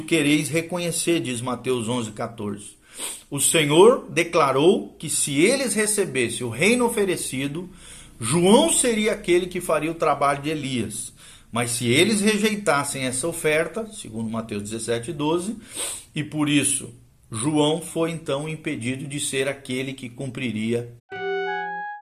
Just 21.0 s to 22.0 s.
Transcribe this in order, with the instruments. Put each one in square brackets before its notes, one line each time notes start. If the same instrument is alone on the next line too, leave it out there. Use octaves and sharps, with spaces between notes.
[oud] F3 G4 [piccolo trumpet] F#5
[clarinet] G#5